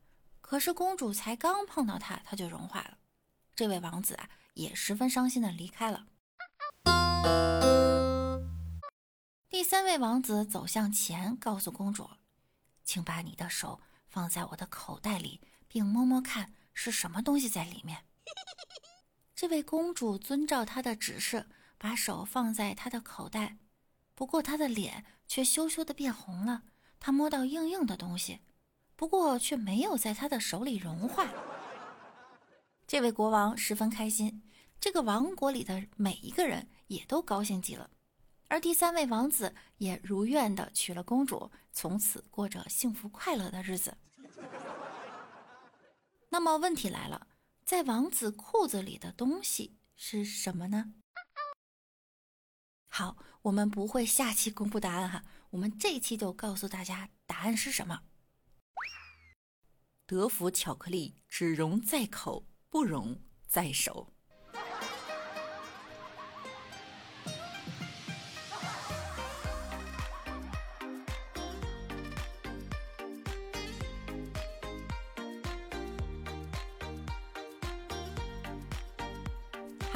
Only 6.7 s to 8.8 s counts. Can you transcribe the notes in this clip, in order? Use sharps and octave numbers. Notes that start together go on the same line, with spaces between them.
E2 F4
E3
C4